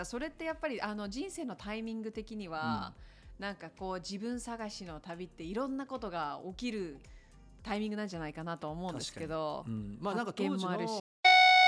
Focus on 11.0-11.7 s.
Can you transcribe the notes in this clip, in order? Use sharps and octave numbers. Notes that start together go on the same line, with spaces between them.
F#5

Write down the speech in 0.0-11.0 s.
それってやっぱりあの人生のタイミング的には、なんかこう自分探しの旅っていろんなことが起きるタイミングなんじゃないかなと思うんですけど、うん、まあなんか当時発見もあるし。